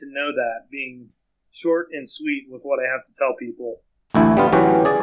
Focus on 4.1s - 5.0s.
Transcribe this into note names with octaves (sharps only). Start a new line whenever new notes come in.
A1 D2 E4
G3 B3 F4
E3 F#3 C#4 F#4 G4
G#4 D5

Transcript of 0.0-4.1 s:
to know that, being short and sweet with what I have to tell people,